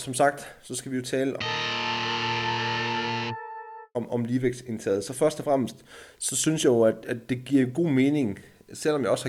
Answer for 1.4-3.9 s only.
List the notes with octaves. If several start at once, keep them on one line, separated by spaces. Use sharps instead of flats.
A#2 A4 A#4 D#5 A5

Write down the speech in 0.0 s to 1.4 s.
som sagt, så skal vi jo tale